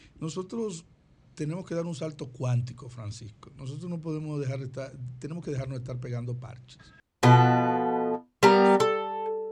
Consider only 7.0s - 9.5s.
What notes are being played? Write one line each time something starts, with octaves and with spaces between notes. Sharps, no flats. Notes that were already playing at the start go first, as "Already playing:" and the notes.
B2 F3 A4 B4
G3 B3 A#4 A#5
A4